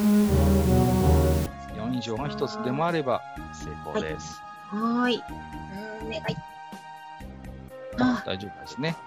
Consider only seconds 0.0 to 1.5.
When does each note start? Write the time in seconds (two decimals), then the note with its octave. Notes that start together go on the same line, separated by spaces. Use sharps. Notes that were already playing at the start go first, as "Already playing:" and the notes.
Already playing: G#3
0.28 D#2 C#3 G3
0.64 E2 B2 F#3
1.01 D#2 C#3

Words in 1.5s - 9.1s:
4以上が1つでもあれば 成功です。はい。お願い。あ大丈夫ですね。